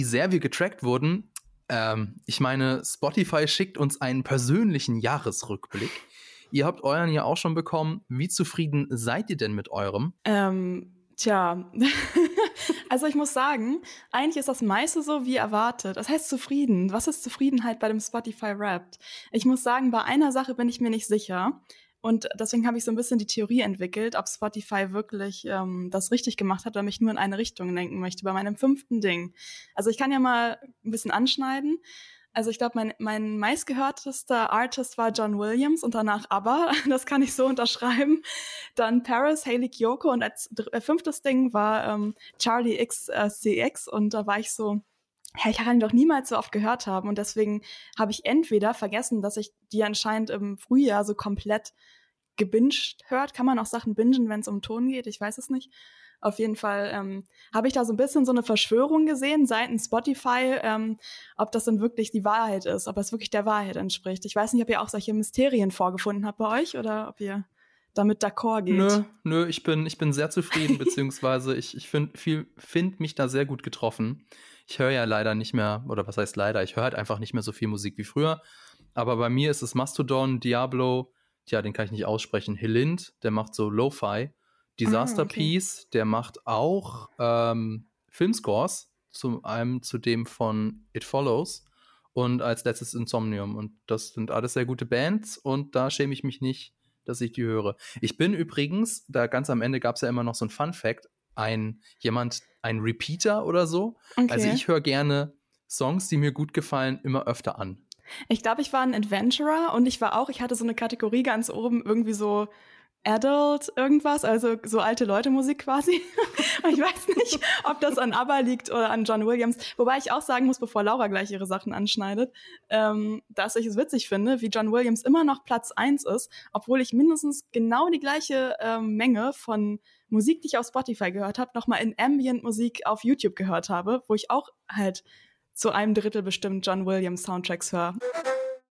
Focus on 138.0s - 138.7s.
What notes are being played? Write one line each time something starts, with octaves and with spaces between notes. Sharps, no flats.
B4
E5
C5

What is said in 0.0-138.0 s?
sehr wir getrackt wurden. Ähm, ich meine, Spotify schickt uns einen persönlichen Jahresrückblick. Ihr habt euren ja auch schon bekommen. Wie zufrieden seid ihr denn mit eurem? Ähm, tja, also ich muss sagen, eigentlich ist das meiste so wie erwartet. Das heißt zufrieden. Was ist Zufriedenheit bei dem Spotify Wrapped? Ich muss sagen, bei einer Sache bin ich mir nicht sicher. Und deswegen habe ich so ein bisschen die Theorie entwickelt, ob Spotify wirklich ähm, das richtig gemacht hat oder mich nur in eine Richtung lenken möchte bei meinem fünften Ding. Also ich kann ja mal ein bisschen anschneiden. Also ich glaube, mein, mein meistgehörtester Artist war John Williams und danach ABBA. Das kann ich so unterschreiben. Dann Paris, Haley Kyoko und als äh, fünftes Ding war ähm, Charlie XCX äh, und da war ich so, ja, ich kann ihn doch niemals so oft gehört haben und deswegen habe ich entweder vergessen, dass ich die anscheinend im Frühjahr so komplett gebinged hört. Kann man auch Sachen bingen, wenn es um Ton geht? Ich weiß es nicht. Auf jeden Fall ähm, habe ich da so ein bisschen so eine Verschwörung gesehen seitens Spotify, ähm, ob das denn wirklich die Wahrheit ist, ob das wirklich der Wahrheit entspricht. Ich weiß nicht, ob ihr auch solche Mysterien vorgefunden habt bei euch oder ob ihr damit d'accord geht. Nö, nö, ich bin, ich bin sehr zufrieden, beziehungsweise ich, ich finde find mich da sehr gut getroffen. Ich höre ja leider nicht mehr, oder was heißt leider, ich höre halt einfach nicht mehr so viel Musik wie früher. Aber bei mir ist es Mastodon, Diablo, ja, den kann ich nicht aussprechen, Helind, der macht so Lo-Fi. Disaster ah, okay. Piece, der macht auch ähm, Filmscores, zu einem zu dem von It Follows und als letztes Insomnium. Und das sind alles sehr gute Bands und da schäme ich mich nicht, dass ich die höre. Ich bin übrigens, da ganz am Ende gab es ja immer noch so ein Fun Fact, ein jemand, ein Repeater oder so. Okay. Also ich höre gerne Songs, die mir gut gefallen, immer öfter an. Ich glaube, ich war ein Adventurer und ich war auch, ich hatte so eine Kategorie ganz oben, irgendwie so Adult irgendwas, also so alte Leute Musik quasi. ich weiß nicht, ob das an ABBA liegt oder an John Williams. Wobei ich auch sagen muss, bevor Laura gleich ihre Sachen anschneidet, ähm, dass ich es witzig finde, wie John Williams immer noch Platz eins ist, obwohl ich mindestens genau die gleiche ähm, Menge von Musik, die ich auf Spotify gehört habe, nochmal in Ambient-Musik auf YouTube gehört habe, wo ich auch halt zu einem Drittel bestimmt John Williams Soundtracks höre.